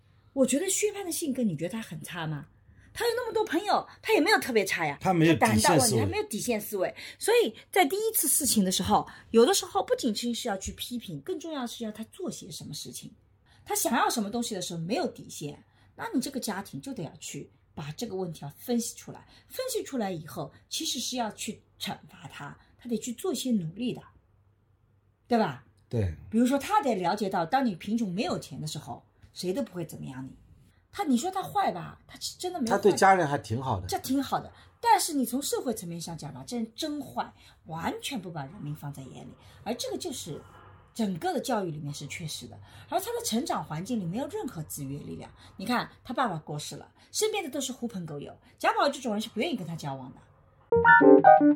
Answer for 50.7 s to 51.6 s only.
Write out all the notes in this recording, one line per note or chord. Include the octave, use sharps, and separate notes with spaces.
F2 A#4
A#5 F6 F#6 A6
C#4 D4 G4 A4 C5
D#5 F#5 G5
D4